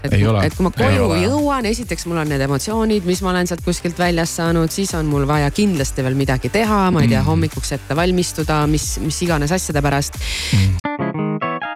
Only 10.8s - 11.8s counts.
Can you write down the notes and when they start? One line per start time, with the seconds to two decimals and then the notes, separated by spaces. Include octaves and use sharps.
10.85 D4
10.99 C#3 F3 G#3 E4
11.14 D#3 G#3
11.41 E3 B3 C#5 E5
11.62 D#4 F5 G#5